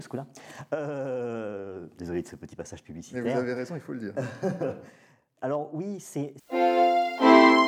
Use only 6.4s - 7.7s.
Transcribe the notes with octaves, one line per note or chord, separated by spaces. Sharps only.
C4 F4 A4 F5
A3 C4 E4 G4 C6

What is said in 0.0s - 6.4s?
ce coup-là. Euh, désolé de ce petit passage publicitaire. Mais vous avez raison, il faut le dire. Alors oui, c'est